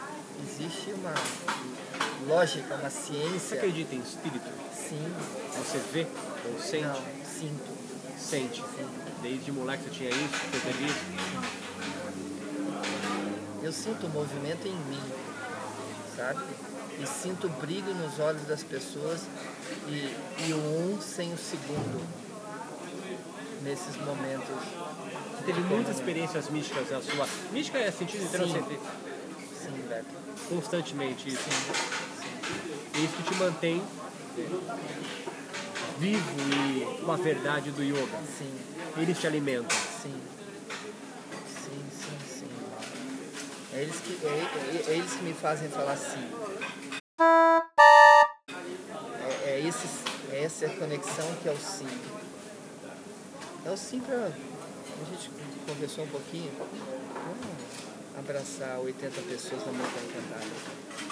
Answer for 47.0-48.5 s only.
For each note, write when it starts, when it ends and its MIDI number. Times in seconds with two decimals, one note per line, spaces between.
47.20 47.58 64
47.79 48.22 74
47.79 48.22 81
47.79 48.22 82